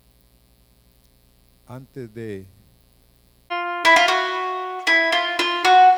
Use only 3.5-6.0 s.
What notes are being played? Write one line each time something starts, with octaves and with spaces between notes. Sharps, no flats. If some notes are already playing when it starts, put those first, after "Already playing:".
Already playing: F4
E4
F4
F#4
E4
F4
F4
F#4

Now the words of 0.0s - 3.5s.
antes de